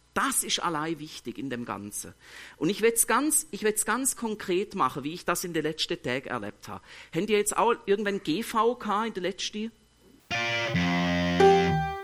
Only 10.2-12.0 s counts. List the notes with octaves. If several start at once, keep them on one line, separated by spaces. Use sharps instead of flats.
F4 D5
F2
G4